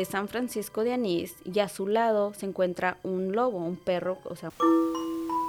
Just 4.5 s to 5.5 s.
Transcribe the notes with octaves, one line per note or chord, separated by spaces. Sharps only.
E4 B4 D6
C6
B5